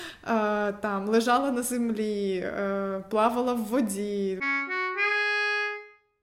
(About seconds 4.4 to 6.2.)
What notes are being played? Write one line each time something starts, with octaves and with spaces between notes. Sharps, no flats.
C#4
F#4
G#4